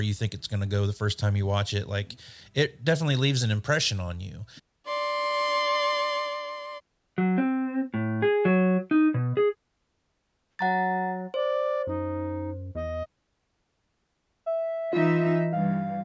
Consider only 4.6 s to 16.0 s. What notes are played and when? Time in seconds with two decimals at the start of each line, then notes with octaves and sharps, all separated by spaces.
4.86 D5 C6
7.18 F#3
7.38 C4
7.94 A2
8.22 G#4
8.45 F#3
8.91 D#4
9.14 B2
9.37 G#4
10.59 F#3 F#5 A#5 A6
11.34 C5 D5
11.87 F#2 D#4
12.75 E2 D#5
14.46 E5
14.93 E3 D#4 F4 E5
15.53 G2 E3 F5